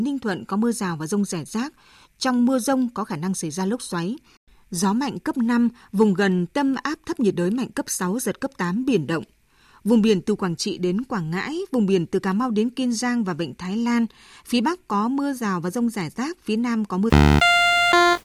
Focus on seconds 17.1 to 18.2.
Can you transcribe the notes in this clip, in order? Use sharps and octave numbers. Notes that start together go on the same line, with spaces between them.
D2
F5
F4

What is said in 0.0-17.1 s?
Ninh Thuận có mưa rào và rông rải rác. Trong mưa rông có khả năng xảy ra lốc xoáy. Gió mạnh cấp 5, vùng gần tâm áp thấp nhiệt đới mạnh cấp 6, giật cấp 8, biển động. Vùng biển từ Quảng Trị đến Quảng Ngãi, vùng biển từ Cà Mau đến Kiên Giang và Vịnh Thái Lan. Phía Bắc có mưa rào và rông rải rác, phía Nam có mưa